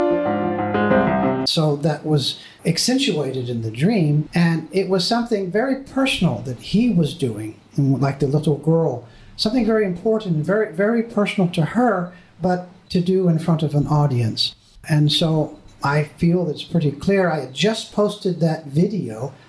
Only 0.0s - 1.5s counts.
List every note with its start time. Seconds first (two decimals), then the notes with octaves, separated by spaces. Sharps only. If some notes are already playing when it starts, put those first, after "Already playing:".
Already playing: D4 F4
0.10 F3
0.25 G#2
0.43 F3
0.58 G#2
0.74 G#3
0.90 C2 C4
1.07 C2
1.23 C3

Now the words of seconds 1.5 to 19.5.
So that was accentuated in the dream, and it was something very personal that he was doing, like the little girl, something very important very very personal to her, but to do in front of an audience. And so I feel it's pretty clear. I had just posted that video